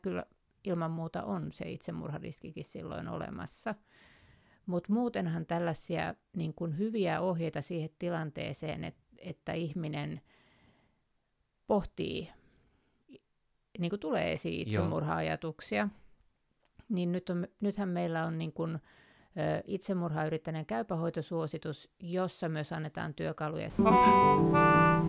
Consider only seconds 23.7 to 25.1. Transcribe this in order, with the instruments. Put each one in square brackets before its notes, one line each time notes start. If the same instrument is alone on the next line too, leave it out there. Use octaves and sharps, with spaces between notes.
[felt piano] G3
[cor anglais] A3
[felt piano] F#3 [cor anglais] B3
[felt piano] G3
D3
E3
[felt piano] D3 [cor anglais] D4
[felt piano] E3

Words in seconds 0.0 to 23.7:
kyllä ilman muuta on se itsemurhariskikin silloin olemassa. Mutta muutenhan tällaisia niin kuin hyviä ohjeita siihen tilanteeseen, että, että ihminen pohtii, niin kuin tulee esiin itsemurha-ajatuksia, niin nyt on, nythän meillä on niin kuin, itsemurhaa yrittäneen käypähoitosuositus, jossa myös annetaan työkaluja